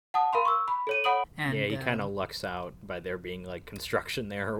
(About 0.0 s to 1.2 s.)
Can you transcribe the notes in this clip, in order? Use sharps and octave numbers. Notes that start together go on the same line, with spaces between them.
F#5 A5 D#6
A#4 F5 B5 C6
C#6 E6
B5
A4 C#5 D#7
C#5 F#5 B5 D#6 D7 F#7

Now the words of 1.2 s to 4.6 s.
And yeah, he uh, kind of lucks out by there being like construction there or